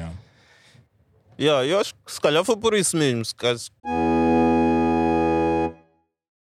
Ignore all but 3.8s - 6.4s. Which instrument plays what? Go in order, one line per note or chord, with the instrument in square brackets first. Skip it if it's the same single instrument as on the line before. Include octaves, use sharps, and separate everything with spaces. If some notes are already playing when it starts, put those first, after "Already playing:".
[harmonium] E2 B3 G#5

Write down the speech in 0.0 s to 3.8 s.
yeah. Yeah, eu acho que se calhar foi por isso mesmo. se calhar-